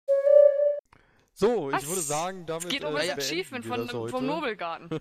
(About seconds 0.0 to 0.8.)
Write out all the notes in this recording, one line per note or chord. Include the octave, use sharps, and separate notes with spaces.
C#5
D5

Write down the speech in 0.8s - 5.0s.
so, ich Was? würde sagen, damit Es geht um äh, das Achievement von, vom Nobelgarten.